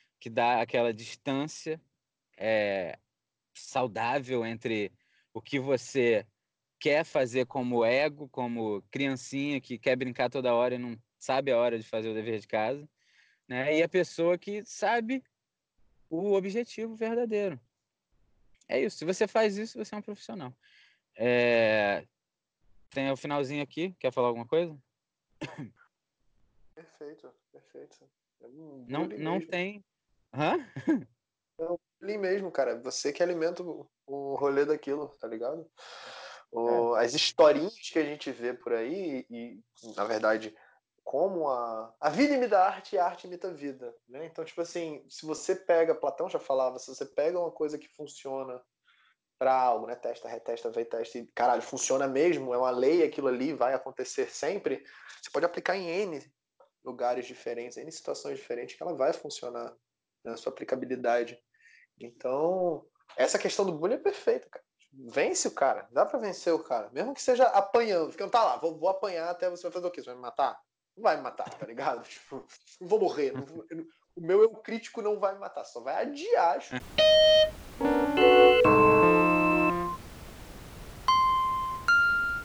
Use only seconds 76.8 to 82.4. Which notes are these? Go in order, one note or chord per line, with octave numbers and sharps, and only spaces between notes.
D#5
B3 C#4 D4 A#4
F#4 A4 B4 C6 E6 F#6
C2 G#2 D#4 A4 C6 C#6 E6
F3
F4
C6
F6